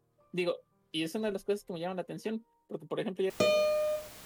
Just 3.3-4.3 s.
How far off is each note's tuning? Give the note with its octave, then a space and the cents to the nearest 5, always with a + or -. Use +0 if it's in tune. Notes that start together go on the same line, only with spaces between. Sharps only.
D#5 -40